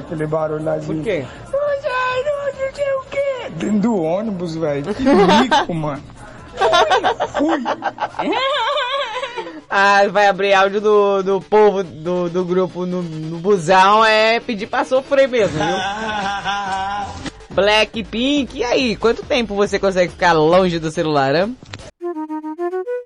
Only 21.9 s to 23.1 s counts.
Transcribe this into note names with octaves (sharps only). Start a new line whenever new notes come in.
F4
D#4
D#4
D#4
F4
F#4
B4